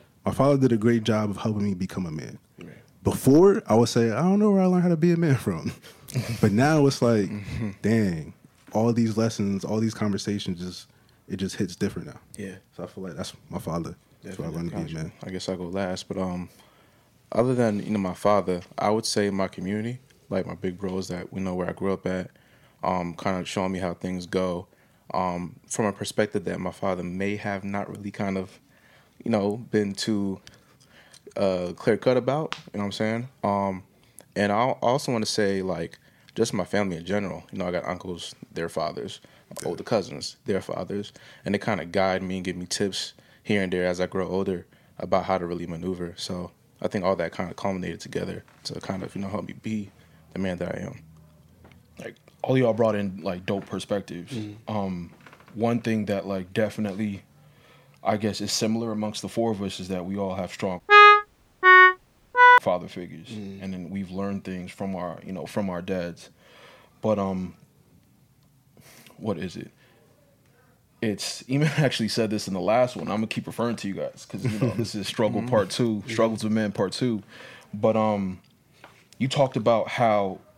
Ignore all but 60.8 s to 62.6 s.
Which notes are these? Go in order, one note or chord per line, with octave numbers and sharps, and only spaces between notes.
G#4
F#4
B4